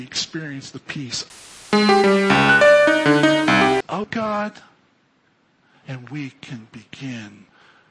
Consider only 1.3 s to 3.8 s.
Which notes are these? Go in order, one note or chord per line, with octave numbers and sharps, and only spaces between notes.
G#3
G4
G3
C#2
F#6
D5
D#4
D3
D#4
C2
G4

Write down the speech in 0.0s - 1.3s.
experience the peace